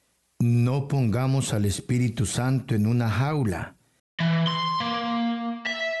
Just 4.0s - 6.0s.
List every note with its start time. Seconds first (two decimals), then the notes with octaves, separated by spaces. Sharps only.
4.20 E3
4.47 C6
4.80 A#3
5.67 E5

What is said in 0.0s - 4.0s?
No pongamos al Espíritu Santo en una jaula.